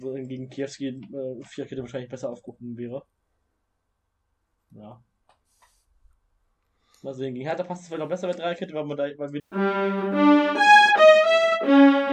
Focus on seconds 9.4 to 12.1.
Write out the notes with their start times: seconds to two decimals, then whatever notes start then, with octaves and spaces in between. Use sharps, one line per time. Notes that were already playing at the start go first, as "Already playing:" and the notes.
9.56 G3
10.14 D4
10.60 G#5
10.99 D#5
11.28 E5
11.65 C#4